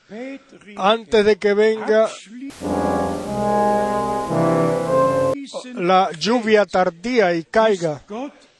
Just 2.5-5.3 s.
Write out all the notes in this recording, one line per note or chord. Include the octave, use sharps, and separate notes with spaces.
F2 G3 G#3 B3 C#4 D4
C2 G#3
C3 E3 F3 A#3 D4 E4
G2 C#3 A4 C5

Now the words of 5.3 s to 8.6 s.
la lluvia tardía y caiga,